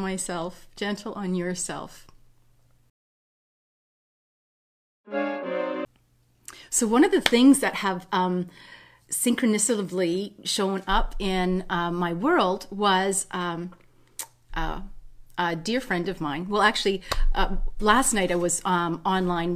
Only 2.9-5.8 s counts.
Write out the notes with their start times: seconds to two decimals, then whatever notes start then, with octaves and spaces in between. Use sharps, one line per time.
5.11 G#3 D4 C#5 F5 G#5
5.44 F#3 C4 D#4 C5 D5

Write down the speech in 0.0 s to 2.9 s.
myself, gentle on yourself.